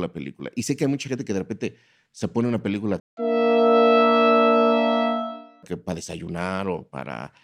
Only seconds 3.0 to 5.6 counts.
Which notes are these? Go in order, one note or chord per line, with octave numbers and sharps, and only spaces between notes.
A#3 D4 E5